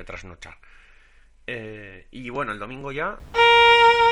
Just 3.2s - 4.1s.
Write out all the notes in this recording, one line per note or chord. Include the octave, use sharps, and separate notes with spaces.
A#4